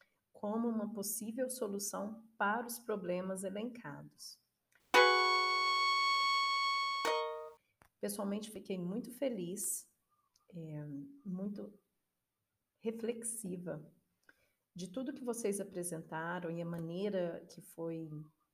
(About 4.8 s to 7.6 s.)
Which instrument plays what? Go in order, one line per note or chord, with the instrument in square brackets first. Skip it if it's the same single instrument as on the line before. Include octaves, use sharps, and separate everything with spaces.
[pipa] F#4 G#4 B4 [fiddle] C#6
[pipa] A#4 D#5